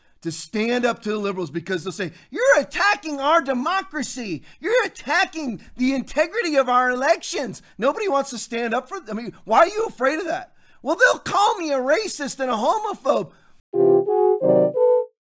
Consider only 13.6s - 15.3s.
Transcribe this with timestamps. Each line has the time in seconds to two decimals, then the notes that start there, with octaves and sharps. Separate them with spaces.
13.74 C3 E3 F4 G4
14.07 F#4 G#4
14.41 C3 D#3 F#3 C5 D5
14.75 A4 B4